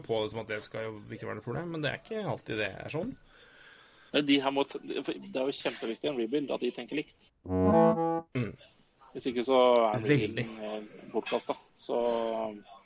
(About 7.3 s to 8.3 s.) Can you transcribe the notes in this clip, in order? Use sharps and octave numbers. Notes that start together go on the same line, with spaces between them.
F#2
G#3
E3 A3
E3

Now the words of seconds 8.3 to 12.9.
Mm. Hvis ikke så er Veldig. rebuilden bortkasta. Så,